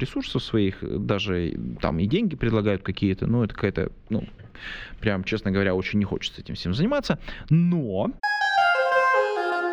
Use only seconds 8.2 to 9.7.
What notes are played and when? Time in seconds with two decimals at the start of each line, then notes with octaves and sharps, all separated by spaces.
8.23 G#5
8.41 G5
8.58 F5
8.75 C5
8.92 C5
9.14 G#4
9.37 F4
9.52 F4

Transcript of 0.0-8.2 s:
ресурсов своих, даже там и деньги предлагают какие-то, ну, это какая-то, ну, прям, честно говоря, очень не хочется этим всем заниматься. Но